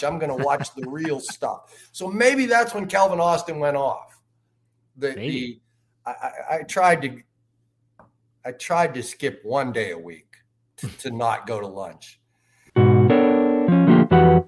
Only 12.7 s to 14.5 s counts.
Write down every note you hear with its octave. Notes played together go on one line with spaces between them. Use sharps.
G#2 B2 F#4
B3 D4 A4 A#4 C#5 G5
F3 C#4
D3 F3 A3 A#3 F4 G4
F2 E3 F#4 G4 B4 F#5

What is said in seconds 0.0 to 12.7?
I'm going to watch the real stuff. So maybe that's when Calvin Austin went off. The, the I, I, tried to I tried to skip one day a week to, to not go to lunch.